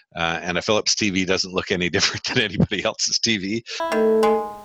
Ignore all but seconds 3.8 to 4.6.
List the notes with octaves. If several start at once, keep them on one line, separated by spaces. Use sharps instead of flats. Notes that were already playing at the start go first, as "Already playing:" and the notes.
Already playing: E4
D#3 A3
G#3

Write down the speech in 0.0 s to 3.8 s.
uh, and a Philips TV doesn't look any different than anybody else's TV.